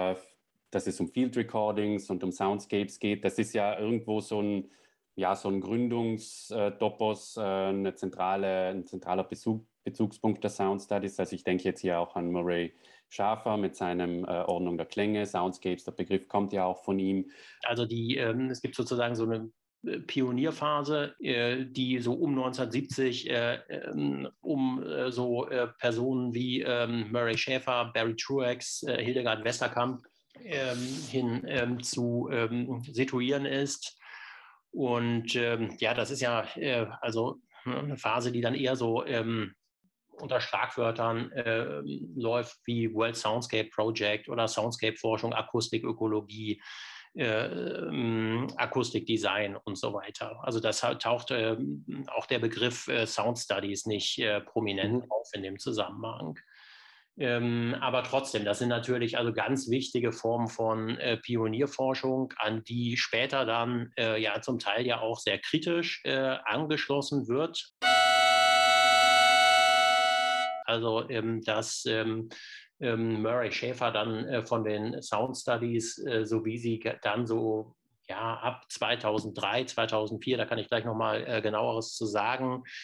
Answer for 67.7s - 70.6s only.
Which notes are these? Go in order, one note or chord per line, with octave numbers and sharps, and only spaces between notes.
E5 F#5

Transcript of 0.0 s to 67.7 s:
dass es um Field Recordings und um Soundscapes geht. Das ist ja irgendwo so ein, ja, so ein Gründungstopos, äh, eine zentrale, ein zentraler Bezug, Bezugspunkt der Sound Studies. Also ich denke jetzt hier auch an Murray Schafer mit seinem äh, Ordnung der Klänge, Soundscapes, der Begriff kommt ja auch von ihm. Also die, ähm, es gibt sozusagen so eine äh, Pionierphase, äh, die so um 1970 äh, ähm, um äh, so äh, Personen wie ähm, Murray Schäfer, Barry Truex, Hildegard Westerkamp hin ähm, zu ähm, situieren ist. Und ähm, ja, das ist ja äh, also ne, eine Phase, die dann eher so ähm, unter Schlagwörtern äh, läuft wie World Soundscape Project oder Soundscape Forschung, Akustikökologie, äh, ähm, Akustikdesign und so weiter. Also das taucht äh, auch der Begriff äh, Sound Studies nicht äh, prominent mhm. auf in dem Zusammenhang. Ähm, aber trotzdem, das sind natürlich also ganz wichtige Formen von äh, Pionierforschung, an die später dann äh, ja zum Teil ja auch sehr kritisch äh, angeschlossen wird.